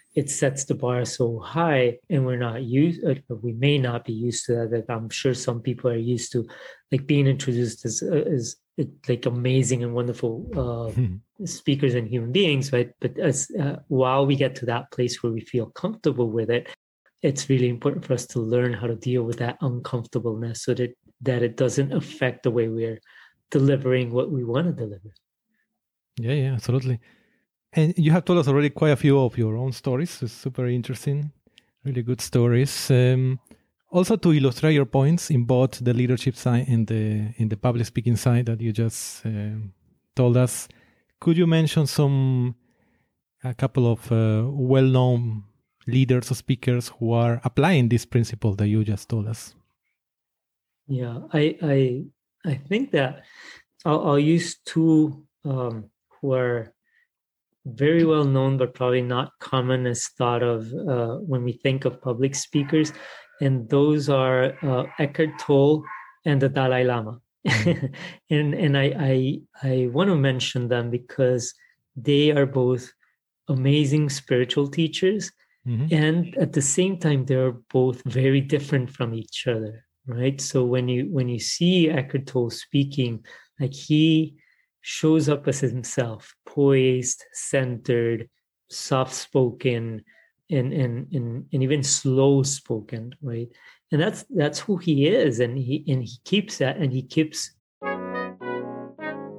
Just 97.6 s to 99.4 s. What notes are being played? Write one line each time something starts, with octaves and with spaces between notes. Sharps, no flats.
F#2 F#3 B3 G#4 C#5
B4 D#5
B1 B2 G#3 C#4 F#4 B4
G#2 D#3 F#3 C#4 D#4